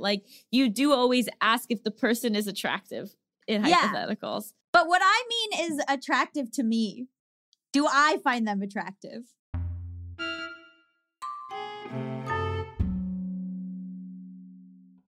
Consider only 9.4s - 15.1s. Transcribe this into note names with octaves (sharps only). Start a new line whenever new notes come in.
F2
E4 F6
C6 D6
G#4 G5
C3 A3
F#2 A4 A5 D#6
F#3 C4